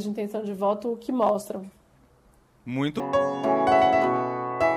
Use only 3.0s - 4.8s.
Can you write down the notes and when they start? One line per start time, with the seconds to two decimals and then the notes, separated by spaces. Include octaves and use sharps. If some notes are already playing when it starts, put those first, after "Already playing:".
Already playing: C#3 F#3 B3
3.13 C#5
3.43 A2 E3 C#4 F#4
3.67 F#5
3.72 E5
3.82 F#5
3.93 E5
4.01 B2 B3 F#4
4.61 E3 E5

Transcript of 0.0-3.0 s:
de intenção de voto que mostram. Muito,